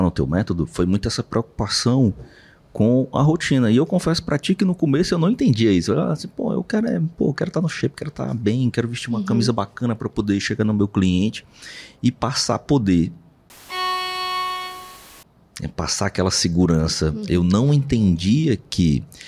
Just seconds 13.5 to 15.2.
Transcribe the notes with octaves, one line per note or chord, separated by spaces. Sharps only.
F#4 C#6